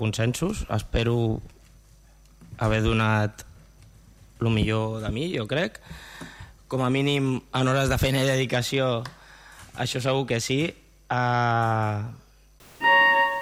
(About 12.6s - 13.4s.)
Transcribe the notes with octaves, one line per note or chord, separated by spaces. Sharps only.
C#5 A#5